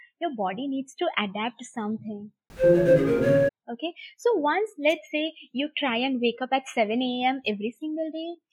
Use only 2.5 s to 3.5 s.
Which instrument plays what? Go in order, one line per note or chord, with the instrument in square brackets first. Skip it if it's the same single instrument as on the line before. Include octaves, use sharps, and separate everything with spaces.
[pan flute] C5
[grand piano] F3
[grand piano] E3 [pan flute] C#5
[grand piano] C#3 [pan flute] C5
[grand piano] C#3 [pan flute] G#4
[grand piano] A#2 [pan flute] A#4
[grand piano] C3
[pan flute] C#5
[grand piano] C#3